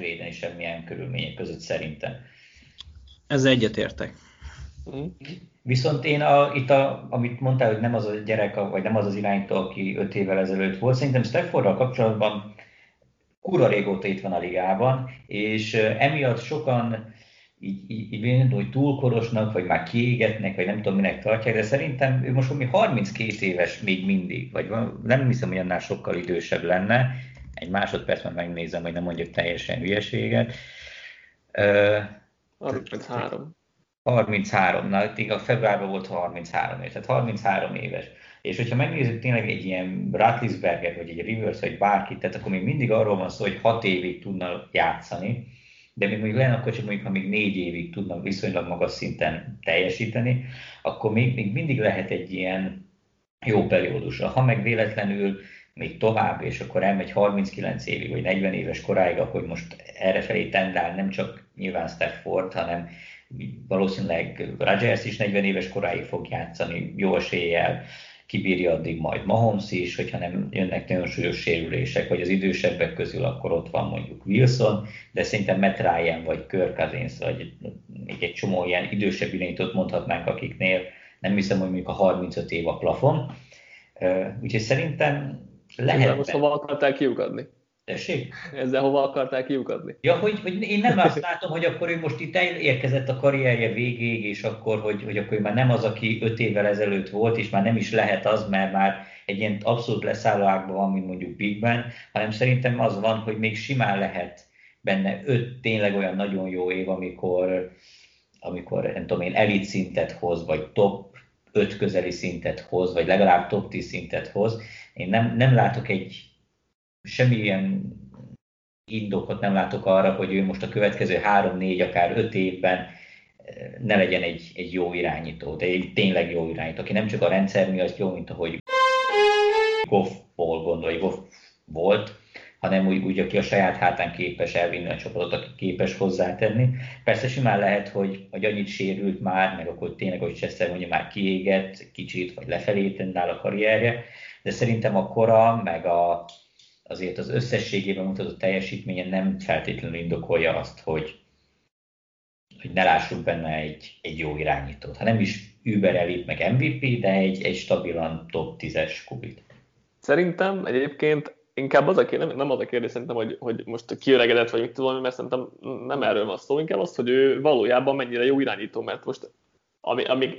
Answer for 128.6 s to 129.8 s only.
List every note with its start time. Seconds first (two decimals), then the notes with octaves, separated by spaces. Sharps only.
128.71 C5
129.11 G#4
129.51 A4